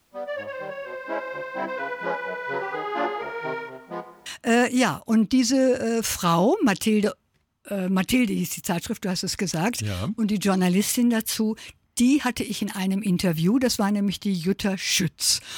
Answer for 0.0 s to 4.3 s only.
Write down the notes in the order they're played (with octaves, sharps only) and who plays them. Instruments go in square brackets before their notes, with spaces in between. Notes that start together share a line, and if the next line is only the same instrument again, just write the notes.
[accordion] G3 B3
D5
G#2 C#5
C#5
C5
D#3 G3
C#5
B2 C5
G#3 C#4 E4
D2
D3 G3 C4 E4
C5
C#3 B4
F3 G#3 C#4
F#2
C#3 F#3
G4
D#3 G#4
F#3 A#3 D4 F4
D2 A#4
C3 D#3
C3
F3 G#3 B3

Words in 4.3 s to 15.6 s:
Äh, ja, und diese äh, Frau, Mathilde äh, Mathilde hieß die Zeitschrift, du hast es gesagt. Ja. Und die Journalistin dazu, die hatte ich in einem Interview, das war nämlich die Jutta Schütz.